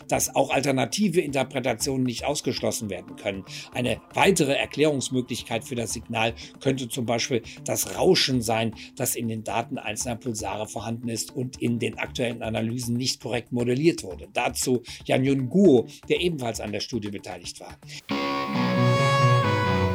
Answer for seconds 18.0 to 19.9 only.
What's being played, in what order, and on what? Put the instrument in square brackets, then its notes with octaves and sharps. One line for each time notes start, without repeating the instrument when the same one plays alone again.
[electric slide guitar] G#3 C#4
[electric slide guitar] F#3 B3 [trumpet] C#5
[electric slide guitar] B2
C#3
B2
[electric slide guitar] G#2 [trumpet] B4
[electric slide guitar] F#2